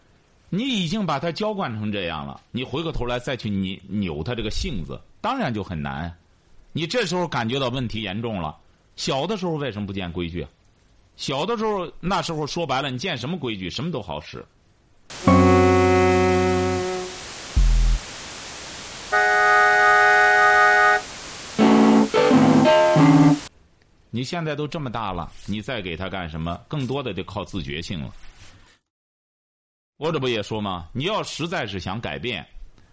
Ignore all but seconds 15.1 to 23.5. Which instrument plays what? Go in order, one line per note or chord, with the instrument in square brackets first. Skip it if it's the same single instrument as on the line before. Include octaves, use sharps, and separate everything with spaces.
[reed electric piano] F#2 C4 C#6 [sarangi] F#3
[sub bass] E1
[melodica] G#4 D#5 F#5
[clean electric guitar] A3 C#4 F#4
A4 B4 C#5 D5
D#2 A2 E3 B3 C4
F4 D#5
D#3 C#4 D4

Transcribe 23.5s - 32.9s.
你现在都这么大了，你再给他干什么？更多的得靠自觉性了。我这不也说吗？你要实在是想改变，